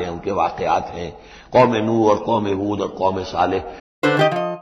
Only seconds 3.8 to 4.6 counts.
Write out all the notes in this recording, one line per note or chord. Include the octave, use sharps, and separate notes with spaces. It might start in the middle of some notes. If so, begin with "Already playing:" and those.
D3 D4 A4 B4 C5
D#3 G4 D#5
F3 D#5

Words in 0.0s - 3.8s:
हैं, उनके वाकयात हैं। कौम नू और कौम हूद और कौम साले